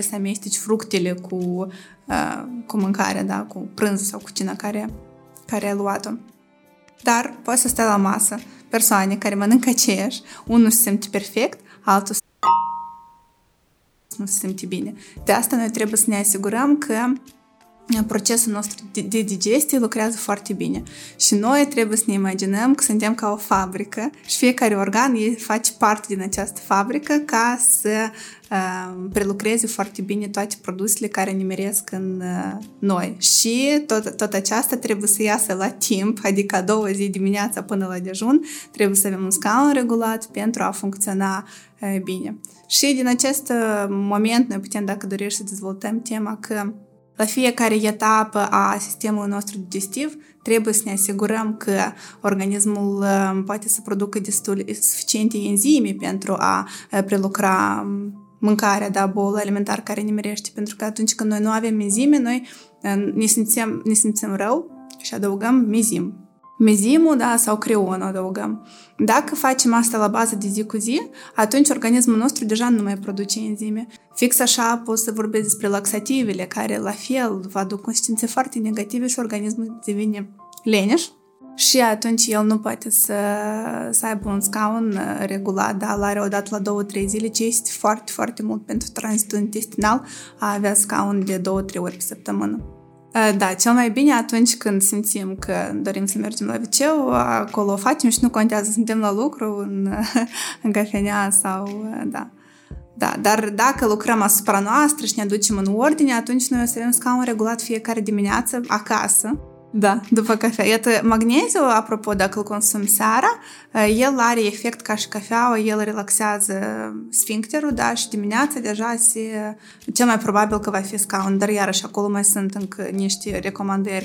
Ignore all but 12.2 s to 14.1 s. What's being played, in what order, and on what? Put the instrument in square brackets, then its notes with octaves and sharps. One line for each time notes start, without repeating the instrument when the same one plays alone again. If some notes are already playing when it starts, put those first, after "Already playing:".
[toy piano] A#5 C6 D#6